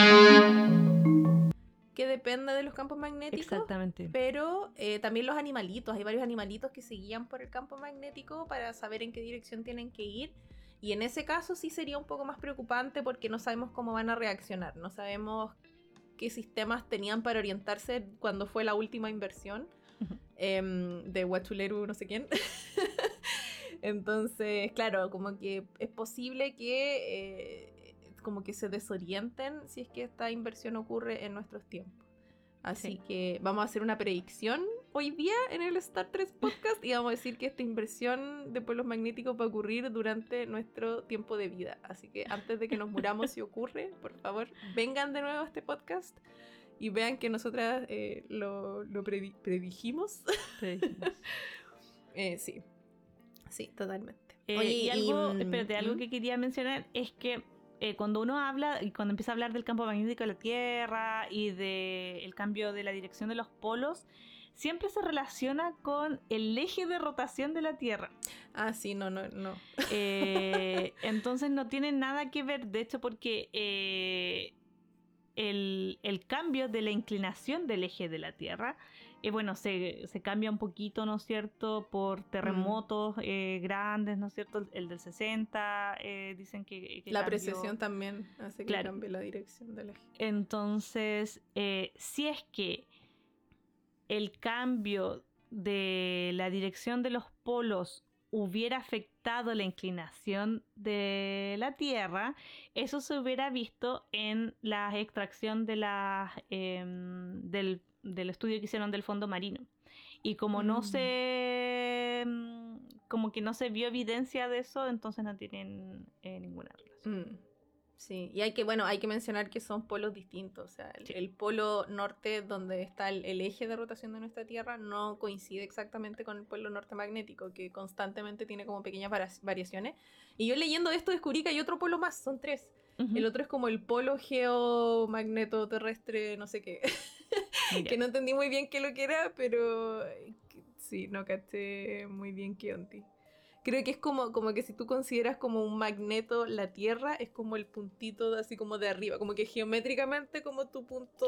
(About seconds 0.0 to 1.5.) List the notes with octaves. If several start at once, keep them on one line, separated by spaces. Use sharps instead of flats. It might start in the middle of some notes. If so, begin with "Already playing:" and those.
Already playing: G#3
A3
C#4
A3
E3
E3
D#4
E3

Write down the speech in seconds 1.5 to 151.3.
que depende de los campos magnéticos. Exactamente. Pero eh, también los animalitos, hay varios animalitos que se guían por el campo magnético para saber en qué dirección tienen que ir. Y en ese caso sí sería un poco más preocupante porque no sabemos cómo van a reaccionar, no sabemos qué sistemas tenían para orientarse cuando fue la última inversión. Em, de Huachuleru, no sé quién. Entonces, claro, como que es posible que eh, como que se desorienten si es que esta inversión ocurre en nuestros tiempos. Así que vamos a hacer una predicción hoy día en el Star 3 Podcast y vamos a decir que esta inversión de pueblos magnéticos va a ocurrir durante nuestro tiempo de vida. Así que antes de que nos muramos si ocurre, por favor, vengan de nuevo a este podcast y vean que nosotras eh, lo, lo predijimos. Eh, sí, sí, totalmente. Eh, Oye, y algo, mm, espérate, algo que quería mencionar es que cuando uno habla, y cuando empieza a hablar del campo magnético de la Tierra y del cambio de la dirección de los polos, siempre se relaciona con el eje de rotación de la Tierra. Ah, sí, no, no, no. Entonces no tiene nada que ver, de hecho, porque el, el, cambio de la inclinación del eje de la Tierra, eh, bueno, se, se, cambia un poquito, ¿no es cierto?, por terremotos mm. grandes, ¿no es cierto? El, del 60, dicen que... que la precesión también hace que cambie la dirección del eje. Entonces, si es que el cambio de la dirección de los polos hubiera afectado la inclinación de la Tierra, eso se hubiera visto en la extracción de la, em, del, estudio que hicieron del fondo marino. Y como no mm. se. Em, como que no se vio evidencia de eso, entonces no tienen eh, ninguna relación. Mm. Sí, y hay que, bueno, hay que mencionar que son polos distintos. O sea, el, polo norte, donde está el, eje de rotación de nuestra Tierra, no coincide exactamente con el polo norte magnético, que constantemente tiene como pequeñas variaciones. Y yo leyendo esto descubrí que hay otro polo más, son tres. El otro es como el polo geomagneto terrestre, no sé qué. que no entendí muy bien qué lo que era, pero sí, no caché muy bien qué onda creo que es como, como que si tú consideras como un magneto la Tierra, es como el puntito de, así como de arriba, como que geométricamente como tu punto...